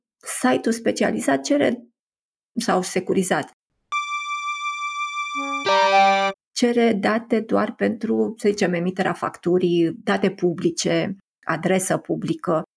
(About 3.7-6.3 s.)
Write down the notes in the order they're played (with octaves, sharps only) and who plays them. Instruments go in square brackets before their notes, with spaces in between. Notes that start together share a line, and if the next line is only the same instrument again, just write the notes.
[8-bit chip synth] D6
[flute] C#4
[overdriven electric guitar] G4 D5 [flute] A#5
[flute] G5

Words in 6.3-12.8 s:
cere date doar pentru, să zicem, emiterea facturii, date publice, adresă publică,